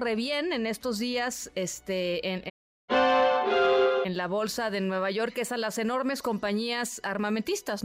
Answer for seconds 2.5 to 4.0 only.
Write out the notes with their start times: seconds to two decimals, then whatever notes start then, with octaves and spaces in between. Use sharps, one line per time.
2.90 C4 C5 D5 F#5 A5 C6
3.43 G4 G#4 C5 F5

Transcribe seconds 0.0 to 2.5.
re bien en estos días este,